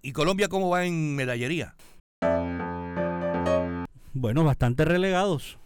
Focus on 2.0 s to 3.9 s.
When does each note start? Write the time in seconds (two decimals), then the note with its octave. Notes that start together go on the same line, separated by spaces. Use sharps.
2.22 F2 D5 E5
2.59 F2
2.96 F3 D5
3.21 D5
3.34 F2
3.46 C#5 D#5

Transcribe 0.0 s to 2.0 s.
¿Y Colombia cómo va en medallería?